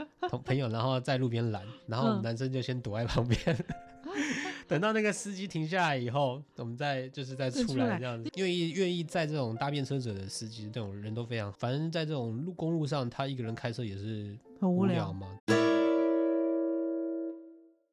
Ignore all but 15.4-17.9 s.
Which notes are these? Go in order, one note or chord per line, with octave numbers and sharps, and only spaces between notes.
E4 A#4 C#5 D5 E5